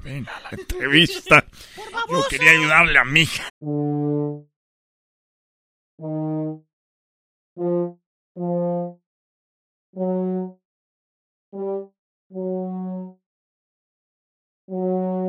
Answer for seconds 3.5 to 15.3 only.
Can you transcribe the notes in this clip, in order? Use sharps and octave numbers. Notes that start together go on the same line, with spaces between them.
D3
D#3
F3
F3
F#3
G3
F#3
F#3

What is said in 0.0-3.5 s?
ven a la entrevista. Yo quería ayudarle a mi hija.